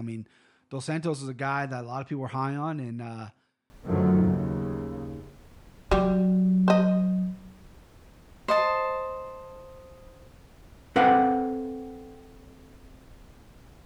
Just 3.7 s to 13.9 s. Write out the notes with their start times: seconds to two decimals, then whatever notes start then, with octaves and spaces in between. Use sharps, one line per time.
3.84 F#2 D3 D#3 F3 F#3 A3
4.24 D#2 C#3
5.91 F#3 G3
6.68 C5 D#5
8.48 C5 D#5 A5
10.96 C4 A4 B4 D5 F5 F#5